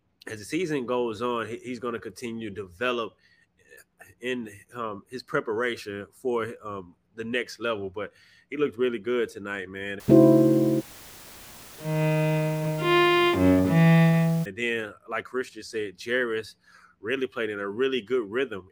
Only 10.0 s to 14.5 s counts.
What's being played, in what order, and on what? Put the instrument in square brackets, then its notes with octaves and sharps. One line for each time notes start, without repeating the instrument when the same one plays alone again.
[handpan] C#3 A3 D#4 E4 F#4 C5
[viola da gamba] D#3
F4
F#2
E3